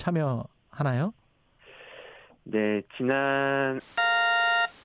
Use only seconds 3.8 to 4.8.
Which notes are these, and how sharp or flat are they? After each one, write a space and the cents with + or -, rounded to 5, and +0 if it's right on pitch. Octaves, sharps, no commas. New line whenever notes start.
F5 +0 A#5 -10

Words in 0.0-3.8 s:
참여하나요? 네, 지난